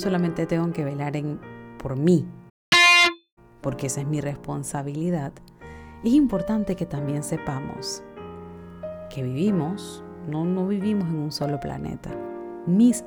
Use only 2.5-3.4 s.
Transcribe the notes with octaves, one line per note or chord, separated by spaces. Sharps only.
F4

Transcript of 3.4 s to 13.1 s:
porque esa es mi responsabilidad, es importante que también sepamos que vivimos, no, no vivimos en un solo planeta. Mis